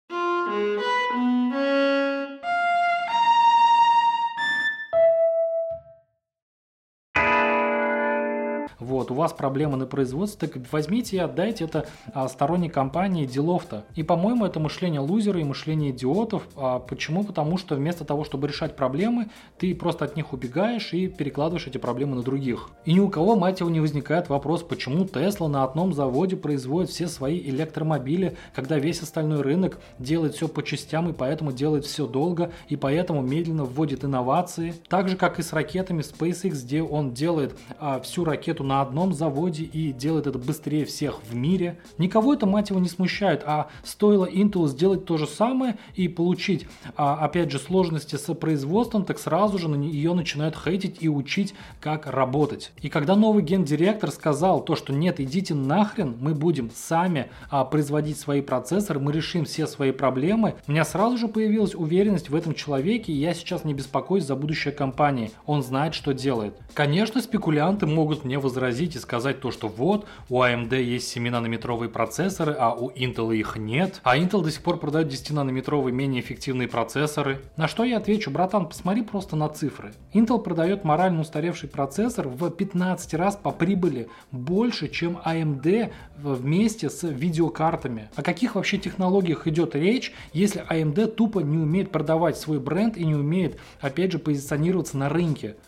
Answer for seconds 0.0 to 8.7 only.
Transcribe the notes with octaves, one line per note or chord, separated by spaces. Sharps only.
F4
G#3
B4
B3
C#4
F5
A#5
A6
E5
A#3 D4 E4 G#4 B4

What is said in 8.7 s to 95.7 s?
вот, у вас проблемы на производстве, так возьмите и отдайте это а, сторонней компании делов-то. И, по-моему, это мышление лузера и мышление идиотов. А, почему? Потому что вместо того, чтобы решать проблемы, ты просто от них убегаешь и перекладываешь эти проблемы на других. И ни у кого, мать его, не возникает вопрос, почему Тесла на одном заводе производит все свои электромобили, когда весь остальной рынок делает все по частям и поэтому делает все долго и поэтому медленно вводит инновации. Так же, как и с ракетами SpaceX, где он делает а, всю ракету на одном заводе и делает это быстрее всех в мире. Никого это, мать его, не смущает, а стоило Intel сделать то же самое и получить, а, опять же, сложности с производством, так сразу же на ее начинают хейтить и учить, как работать. И когда новый гендиректор сказал то, что нет, идите нахрен, мы будем сами а, производить свои процессоры, мы решим все свои проблемы, у меня сразу же появилась уверенность в этом человеке, и я сейчас не беспокоюсь за будущее компании. Он знает, что делает. Конечно, спекуляция спекулянты могут мне возразить и сказать то, что вот, у AMD есть 7-нанометровые процессоры, а у Intel их нет, а Intel до сих пор продает 10-нанометровые менее эффективные процессоры. На что я отвечу, братан, посмотри просто на цифры. Intel продает морально устаревший процессор в 15 раз по прибыли больше, чем AMD вместе с видеокартами. О каких вообще технологиях идет речь, если AMD тупо не умеет продавать свой бренд и не умеет, опять же, позиционироваться на рынке?